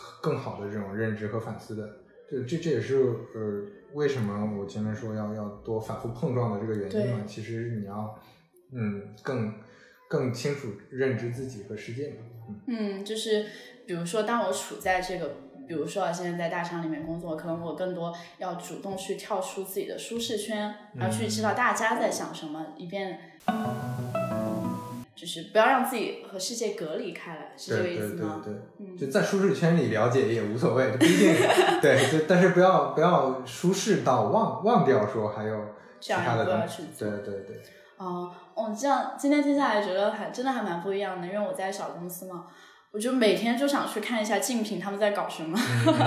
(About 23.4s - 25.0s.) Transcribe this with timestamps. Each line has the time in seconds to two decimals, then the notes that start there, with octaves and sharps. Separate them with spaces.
23.48 A3 F#5
23.65 B2
23.82 B2
23.98 B2
24.14 B1 E5
24.31 A2
24.47 B1
24.64 B3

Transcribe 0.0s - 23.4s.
更好的这种认知和反思的，这这这也是呃为什么我前面说要要多反复碰撞的这个原因嘛。其实你要嗯更更清楚认知自己和世界嘛。嗯，就是比如说，当我处在这个，比如说啊现在在大厂里面工作，可能我更多要主动去跳出自己的舒适圈，然后去知道大家在想什么，以便。